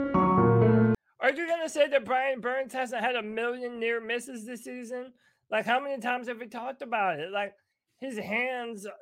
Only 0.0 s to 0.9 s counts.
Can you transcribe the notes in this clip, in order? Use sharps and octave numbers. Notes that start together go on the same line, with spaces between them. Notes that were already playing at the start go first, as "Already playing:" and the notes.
Already playing: C#4
F#3 C#6
A#2
A3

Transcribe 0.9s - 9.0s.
Are you gonna say that Brian Burns hasn't had a million near misses this season? Like how many times have we talked about it? Like his hands,